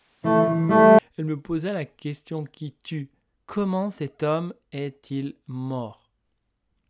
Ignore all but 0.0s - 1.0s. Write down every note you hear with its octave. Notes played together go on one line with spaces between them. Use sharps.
E3 A3
E3
G3 A3